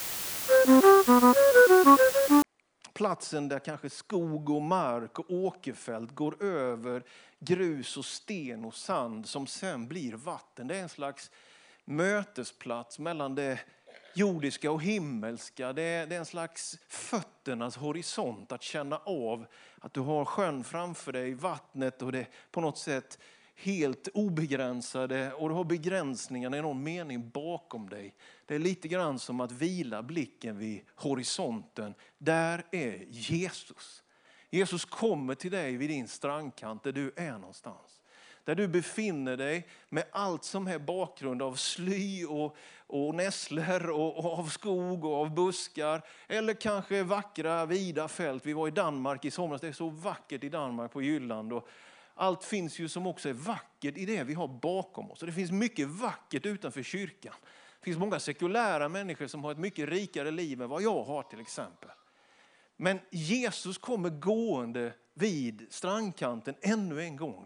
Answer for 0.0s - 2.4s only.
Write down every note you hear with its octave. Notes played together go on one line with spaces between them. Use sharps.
C5
C4
G4
B3
B3
C#5
B4
F#4
C#4
C5
C#5
D4